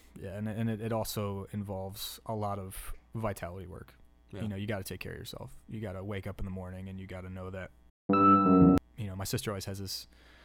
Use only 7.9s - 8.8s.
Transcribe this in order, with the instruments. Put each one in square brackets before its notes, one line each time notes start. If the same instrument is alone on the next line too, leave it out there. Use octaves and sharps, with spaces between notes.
[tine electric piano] G2 E6
F#2
[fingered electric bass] E2 E3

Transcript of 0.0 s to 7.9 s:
yeah, and and it, it also involves a lot of vitality work. Yeah. You know, you got to take care of yourself. You got to wake up in the morning, and you got to know that.